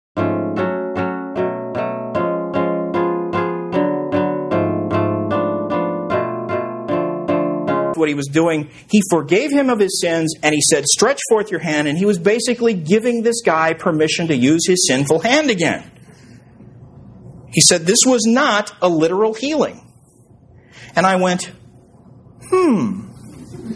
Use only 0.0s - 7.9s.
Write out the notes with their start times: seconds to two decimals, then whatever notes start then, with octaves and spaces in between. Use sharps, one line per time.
0.17 G#2 F3 A3 C#4
0.56 F#3 C#4 F#4 A4
0.96 F#3 C#4 F#4 A4
1.36 B2 F#3 A3
1.75 B2 F#3 A3
2.15 F3 G#3 C#4
2.54 F3 G#3 C#4
2.94 F3 B3 F4 G#4
3.33 F3 B3 F4 G#4
3.72 D3 F#3 B3
4.12 D3 F#3 B3
4.51 G#2 F3 A3
4.91 G#2 F3 A3
5.31 F3 B3 D4
5.70 F3 B3 D4
6.10 B2 A3 F4
6.49 B2 A3 F4
6.88 D3 F3 A3
7.28 D3 F3 A3
7.67 C#3 G#3 C#4 F4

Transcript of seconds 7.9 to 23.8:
what he was doing, he forgave him of his sins and he said, Stretch forth your hand. And he was basically giving this guy permission to use his sinful hand again. He said, This was not a literal healing. And I went, Hmm.